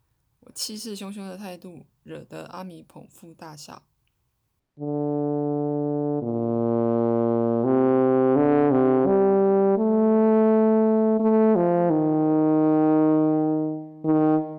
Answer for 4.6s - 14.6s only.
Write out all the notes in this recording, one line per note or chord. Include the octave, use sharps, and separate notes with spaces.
D3
A#2
C3
D3
C3
G3
A3
A3
F3
D#3
D#3